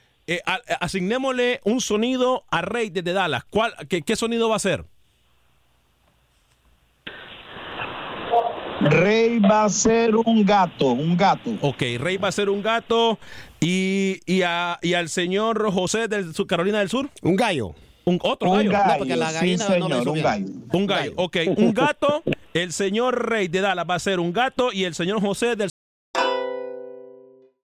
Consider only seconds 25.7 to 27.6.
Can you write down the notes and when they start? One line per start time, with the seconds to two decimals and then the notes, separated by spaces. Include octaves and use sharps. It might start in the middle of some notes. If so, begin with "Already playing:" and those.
26.15 C3 B4